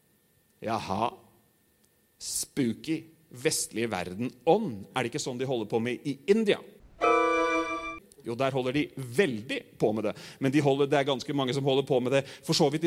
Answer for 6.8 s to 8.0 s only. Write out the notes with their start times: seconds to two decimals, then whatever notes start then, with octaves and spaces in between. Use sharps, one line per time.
7.02 E4 A#4 B4 C#5 F5 D6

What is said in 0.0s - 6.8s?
Jaha. Spooky. vestlige verden ånd. Er det ikke sånn de holder på med i India?